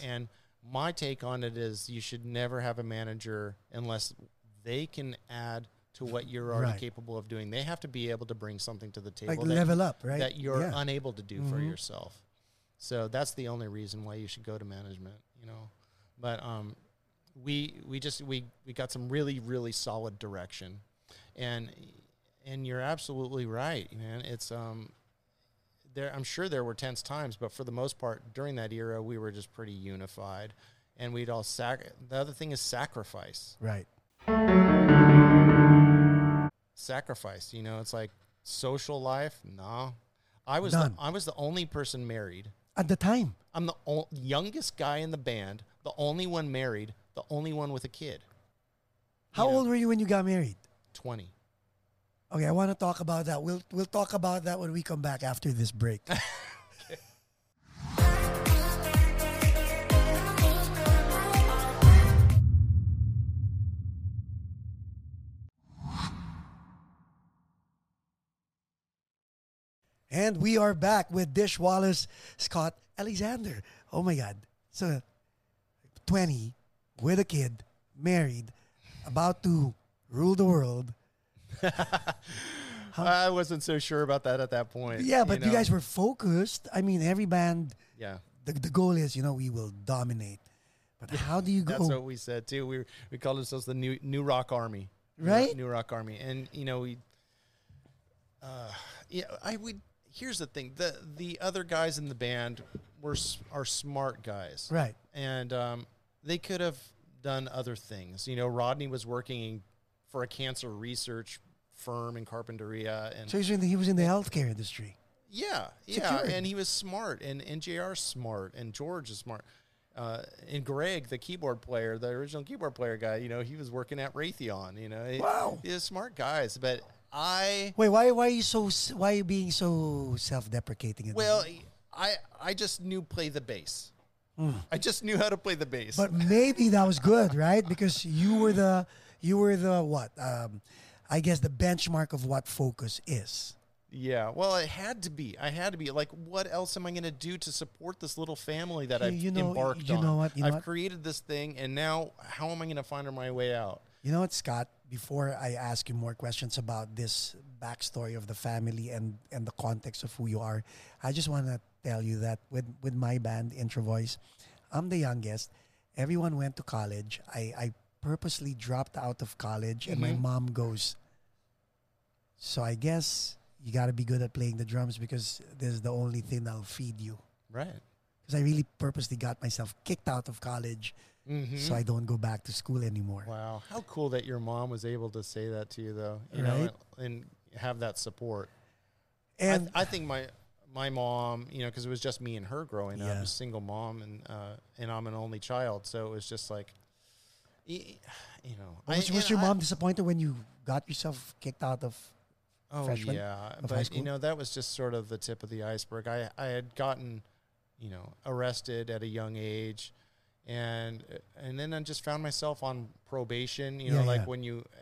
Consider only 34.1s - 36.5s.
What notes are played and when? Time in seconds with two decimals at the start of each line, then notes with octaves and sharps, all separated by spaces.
34.28 A3
34.48 F#3
34.68 D#3
34.88 D3
35.09 D3
35.29 D#3
35.49 D3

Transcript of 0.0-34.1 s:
there, and my take on it is you should never have a manager unless they can add to what you're already Right. capable of doing. They have to be able to bring something to the table like that, level up, right? that you're Yeah. unable to do for Mhm. yourself. So that's the only reason why you should go to management, you know. But um, we we just we we got some really really solid direction, and and you're absolutely right, man. It's um there. I'm sure there were tense times, but for the most part, during that era, we were just pretty unified, and we'd all sac. The other thing is sacrifice right.